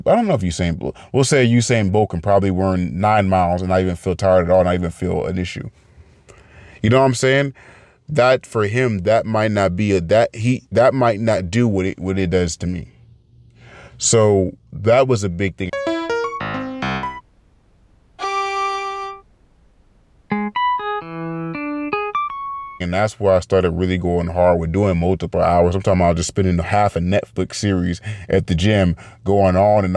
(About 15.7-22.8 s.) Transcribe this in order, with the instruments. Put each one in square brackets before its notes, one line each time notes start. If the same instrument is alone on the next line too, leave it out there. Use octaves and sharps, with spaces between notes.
[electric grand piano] C#5
E4
A#4
C#6
G#1
C4
C2
B5
[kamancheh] G4 D6
[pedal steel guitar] G#3
B5
G#4
E3
D4
G#4
D6
C#6